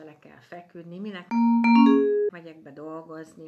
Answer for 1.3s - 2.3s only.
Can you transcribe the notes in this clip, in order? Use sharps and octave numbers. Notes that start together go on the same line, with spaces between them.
A#3
A#3
C#4
G#4